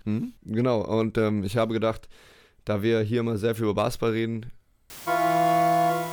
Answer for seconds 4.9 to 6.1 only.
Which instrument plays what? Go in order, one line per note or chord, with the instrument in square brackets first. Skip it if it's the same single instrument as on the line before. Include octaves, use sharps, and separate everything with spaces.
[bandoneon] E3 F4 F5 B5 C#6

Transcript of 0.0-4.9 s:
Hm? Genau, und ähm, ich habe gedacht, da wir hier immer sehr viel über Basketball reden,